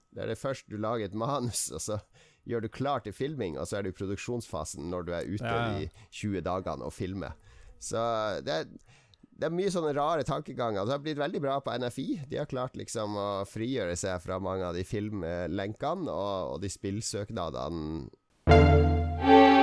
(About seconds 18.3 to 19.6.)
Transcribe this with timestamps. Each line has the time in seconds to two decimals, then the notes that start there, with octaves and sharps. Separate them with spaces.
18.47 E2 D3 F5
19.22 C#4 G4 A4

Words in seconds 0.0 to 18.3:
Det er det først du lager et manus, og så gjør du klar til filming, og så er du i produksjonsfasen når du er ute ja. de 20 dagene og filmer. Så det er det er mye sånne rare tankeganger. Det har blitt veldig bra på NFI. De har klart liksom å frigjøre seg fra mange av de filmlenkene, og, og de spillsøknadene